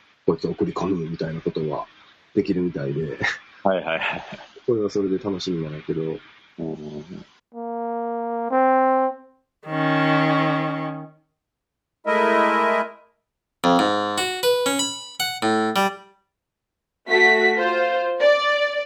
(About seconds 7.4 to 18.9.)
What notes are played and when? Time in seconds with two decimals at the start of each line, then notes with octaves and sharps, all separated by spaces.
7.55 A#3
8.51 C4
9.68 D#3 C#4
12.07 G#3 A3 E4 A#4 D#5 E5
13.64 F2
13.79 G#2
14.18 F#4
14.43 B4
14.66 C#4
14.79 B5
15.20 F#5
15.42 A2
15.76 G3
17.09 A3 F#4 B6
17.58 F4 C5
18.21 D5